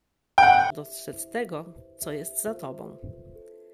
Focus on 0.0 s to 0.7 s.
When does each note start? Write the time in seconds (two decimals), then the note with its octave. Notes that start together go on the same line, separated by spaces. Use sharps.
0.38 G5
0.43 F#5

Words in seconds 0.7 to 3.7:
dostrzec tego, co jest za tobą.